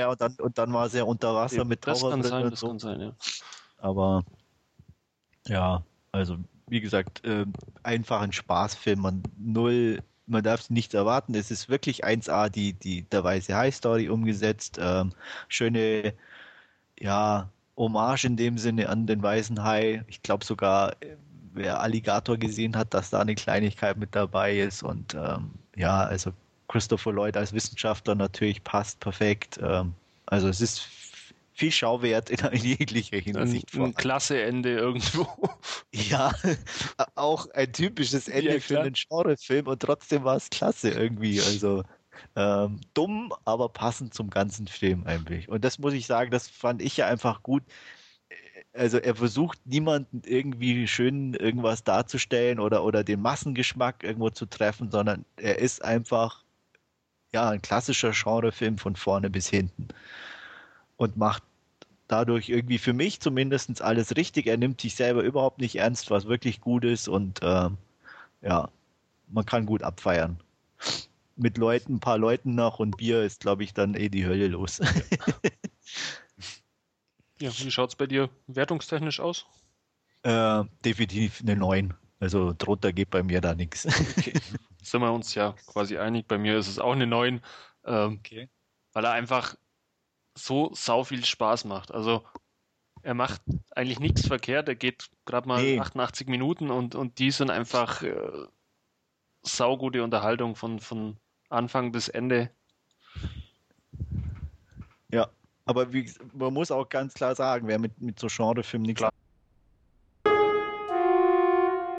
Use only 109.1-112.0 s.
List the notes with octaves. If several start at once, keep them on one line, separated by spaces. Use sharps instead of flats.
G#4
F4 F#4